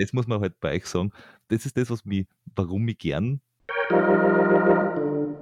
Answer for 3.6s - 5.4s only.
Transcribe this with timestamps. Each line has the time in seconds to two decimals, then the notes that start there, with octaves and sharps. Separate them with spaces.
3.69 A#4 C#5 G5
3.90 F3 G3 D#4 F4 A#4
4.96 D3